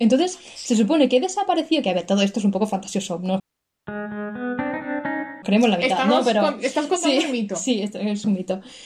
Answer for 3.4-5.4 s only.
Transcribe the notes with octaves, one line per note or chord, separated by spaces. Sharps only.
G#3
G#3
B3
C4 D4
D#4
C4 D4
C#4 D#4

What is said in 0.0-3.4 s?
Entonces, se supone que desapareció, que a ver, todo esto es un poco fantasioso, nos